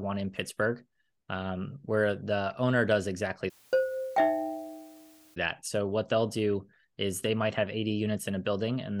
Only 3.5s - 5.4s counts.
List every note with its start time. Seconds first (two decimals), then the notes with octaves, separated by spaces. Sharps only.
3.73 C5
4.16 D#4 E5 G5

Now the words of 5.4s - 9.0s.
that so what they'll do is they might have 80 units in a building and